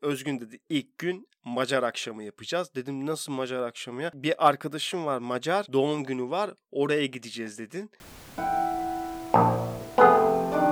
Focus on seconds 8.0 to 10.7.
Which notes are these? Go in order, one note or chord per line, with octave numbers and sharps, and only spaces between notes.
E4 F#5 G5
A#1
C3 F3 A3 B3 G#4
D#3 D4 D5